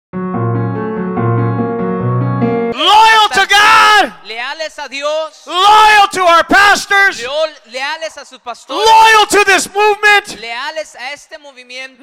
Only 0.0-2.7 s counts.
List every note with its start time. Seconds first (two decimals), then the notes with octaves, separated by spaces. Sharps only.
0.13 F#3
0.34 A#2
0.55 C#4
0.75 A3
0.96 F#3
1.17 A#2
1.38 C#4
1.58 A#3
1.79 F#3
2.00 B2
2.21 C#4
2.41 A#3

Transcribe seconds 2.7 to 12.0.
Loyal to. God. Leales a Dios. Loyal to our pastors. Leales a sus pastores. Loyal to this movement. Leales a este movimiento.